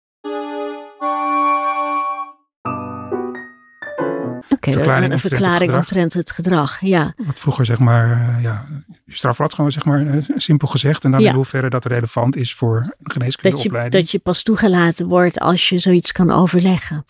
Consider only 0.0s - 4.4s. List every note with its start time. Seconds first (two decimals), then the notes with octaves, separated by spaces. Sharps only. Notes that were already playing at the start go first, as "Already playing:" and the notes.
0.24 D4 G#4
1.01 D4 G5 C#6
2.65 G2 B2 D6 D#6 E7
3.12 B3 F#4 G4
3.35 A#6
3.82 D5 A6
3.98 D3 E3 F3 C#4 B4 C5
4.23 B2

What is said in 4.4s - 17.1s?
Oké, okay, een verklaring omtrent het gedrag. Ja. Wat vroeger zeg maar, ja, strafblad gewoon zeg maar simpel gezegd. En dan ja. in hoeverre dat relevant is voor een geneeskundeopleiding. Dat je, dat je pas toegelaten wordt als je zoiets kan overleggen.